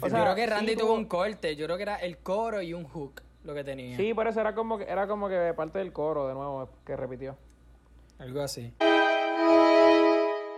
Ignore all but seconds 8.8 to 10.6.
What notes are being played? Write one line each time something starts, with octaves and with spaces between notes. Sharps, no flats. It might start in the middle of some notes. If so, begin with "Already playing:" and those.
Already playing: E4 G#4 D#5 G5
E4 G#4 D#5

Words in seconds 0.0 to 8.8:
Yo sea, final. creo que sí Randy tuvo tuvo- un corte. Yo creo que era el coro y un hook lo que tenía. Sí, por eso era como que era como que parte del coro de nuevo que repitió. Algo así.